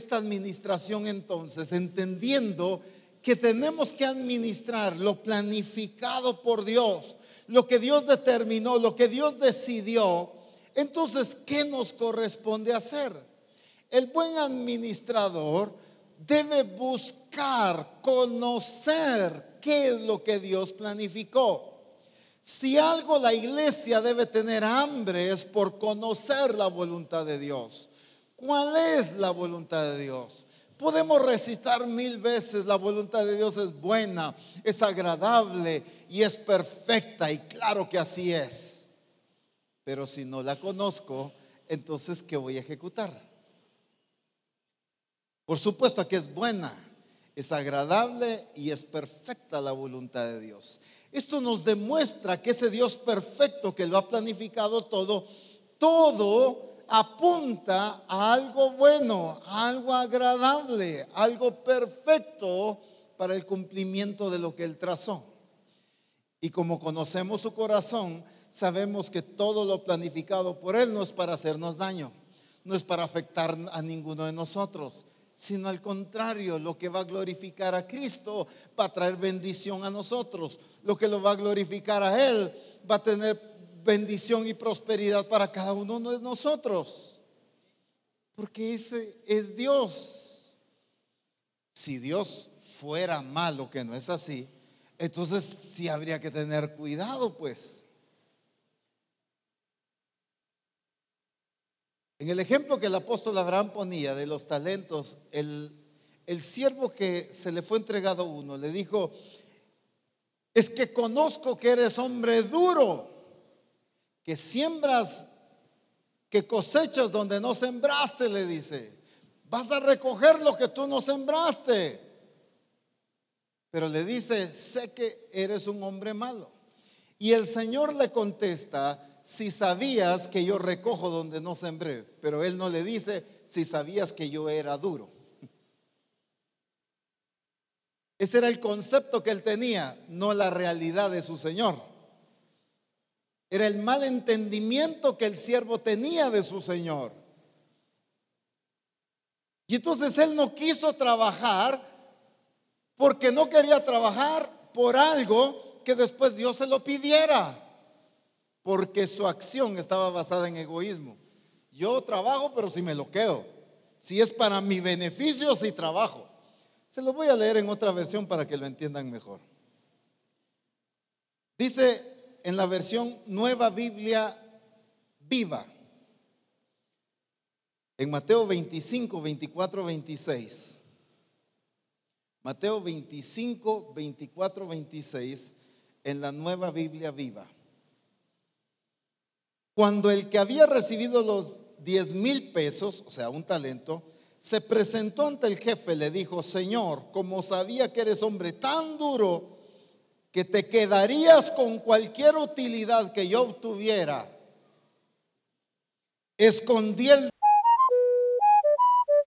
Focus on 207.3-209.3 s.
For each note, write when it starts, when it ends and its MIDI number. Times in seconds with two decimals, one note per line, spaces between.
207.43 207.62 80
207.63 207.77 82
207.78 207.90 84
207.90 208.38 71
208.41 208.59 80
208.64 208.74 74
208.78 209.01 83
209.08 209.19 74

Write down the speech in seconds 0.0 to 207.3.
esta administración entonces, entendiendo que tenemos que administrar lo planificado por Dios, lo que Dios determinó, lo que Dios decidió, entonces, ¿qué nos corresponde hacer? El buen administrador debe buscar, conocer qué es lo que Dios planificó. Si algo la iglesia debe tener hambre es por conocer la voluntad de Dios. ¿Cuál es la voluntad de Dios? Podemos recitar mil veces, la voluntad de Dios es buena, es agradable y es perfecta y claro que así es. Pero si no la conozco, entonces ¿qué voy a ejecutar? Por supuesto que es buena, es agradable y es perfecta la voluntad de Dios. Esto nos demuestra que ese Dios perfecto que lo ha planificado todo, todo apunta a algo bueno, a algo agradable, algo perfecto para el cumplimiento de lo que Él trazó. Y como conocemos su corazón, sabemos que todo lo planificado por Él no es para hacernos daño, no es para afectar a ninguno de nosotros, sino al contrario, lo que va a glorificar a Cristo va a traer bendición a nosotros, lo que lo va a glorificar a Él va a tener bendición y prosperidad para cada uno de nosotros. Porque ese es Dios. Si Dios fuera malo, que no es así, entonces sí habría que tener cuidado, pues. En el ejemplo que el apóstol Abraham ponía de los talentos, el, el siervo que se le fue entregado uno le dijo, es que conozco que eres hombre duro, que siembras, que cosechas donde no sembraste, le dice. Vas a recoger lo que tú no sembraste. Pero le dice, sé que eres un hombre malo. Y el Señor le contesta, si sabías que yo recojo donde no sembré, pero él no le dice si sabías que yo era duro. Ese era el concepto que él tenía, no la realidad de su Señor. Era el mal entendimiento que el siervo tenía de su Señor. Y entonces él no quiso trabajar porque no quería trabajar por algo que después Dios se lo pidiera porque su acción estaba basada en egoísmo. Yo trabajo, pero si me lo quedo. Si es para mi beneficio, si trabajo. Se lo voy a leer en otra versión para que lo entiendan mejor. Dice en la versión Nueva Biblia Viva, en Mateo 25, 24, 26. Mateo 25, 24, 26, en la Nueva Biblia Viva. Cuando el que había recibido los 10 mil pesos, o sea, un talento, se presentó ante el jefe, le dijo, Señor, como sabía que eres hombre tan duro, que te quedarías con cualquier utilidad que yo obtuviera, escondí el